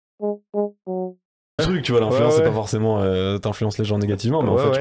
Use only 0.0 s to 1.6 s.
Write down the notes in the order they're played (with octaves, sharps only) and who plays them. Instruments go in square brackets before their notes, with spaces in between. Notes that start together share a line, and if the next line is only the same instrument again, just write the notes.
[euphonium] G#3
G#3
F#3